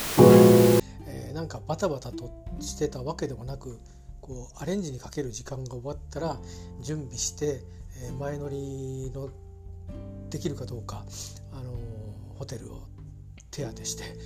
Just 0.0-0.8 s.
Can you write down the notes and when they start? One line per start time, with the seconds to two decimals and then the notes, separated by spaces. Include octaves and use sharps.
0.17 A#2 F3 G#3 B3 F#4